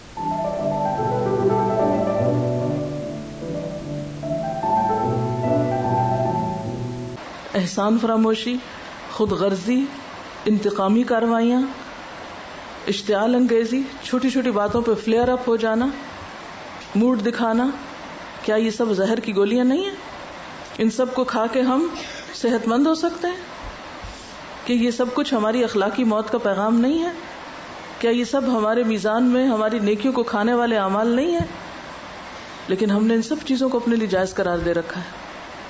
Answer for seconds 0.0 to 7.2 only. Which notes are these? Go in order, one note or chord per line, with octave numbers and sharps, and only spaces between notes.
E3 G3 D4 A5
E5
D5
D3 G3 B3 E5
A5
G5
B2 G3 B3 A4
B4
G4
B2 G3 E4 G4
A4
G5
E5
A2 G3 D4 D5
E5
D5
B2 B3 D4
D3 B3 D4 D5
D3 A3 E4
E3 G3 D4 B4
D5
D3 A3 E4
E3 A3 D4 E5
G5
A2 G3 E4 A5
G5
A4
B2 A3 E4
B2 B3 D4 E5
G5
B2 G3 E4 A5
G5
E5
A2 E3 G3 A5
B2 B3 E4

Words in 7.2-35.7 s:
احسان فراموشی، خود غرضی، انتقامی کاروائیاں، اشتعال انگیزی، چھوٹی چھوٹی باتوں پہ فلیئر اپ ہو جانا، موڈ دکھانا، کیا یہ سب زہر کی گولیاں نہیں ہیں؟ ان سب کو کھا کے ہم صحت مند ہو سکتے ہیں؟ کہ یہ سب کچھ ہماری اخلاقی موت کا پیغام نہیں ہے؟ کیا یہ سب ہمارے میزان میں ہماری نیکیوں کو کھانے والے اعمال نہیں ہیں؟ لیکن ہم نے ان سب چیزوں کو اپنے لیے جائز قرار دے رکھا ہے۔